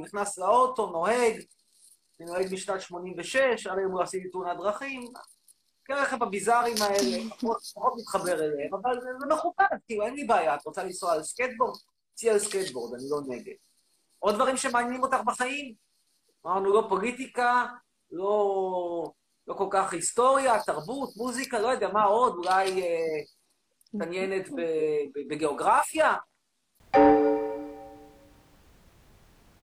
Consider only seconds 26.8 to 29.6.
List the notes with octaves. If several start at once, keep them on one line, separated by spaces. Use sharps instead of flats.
D4 A4 C#5 G5